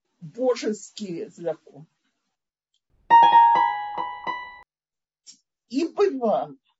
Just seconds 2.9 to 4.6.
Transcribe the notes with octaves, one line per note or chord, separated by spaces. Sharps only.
A#5
G#5
A#5
B5
B5
B5